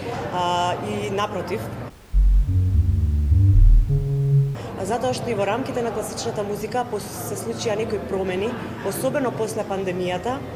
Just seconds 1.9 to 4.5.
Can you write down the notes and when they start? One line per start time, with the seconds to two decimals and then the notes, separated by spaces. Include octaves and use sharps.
2.13 F#1
2.47 F#2
2.74 D2
3.31 G2
3.53 D#1
3.89 C#3